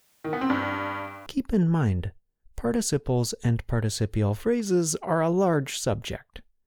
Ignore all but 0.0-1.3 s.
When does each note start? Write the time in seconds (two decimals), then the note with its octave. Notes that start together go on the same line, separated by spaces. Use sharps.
0.24 D#3
0.33 B3
0.41 C4
0.50 G2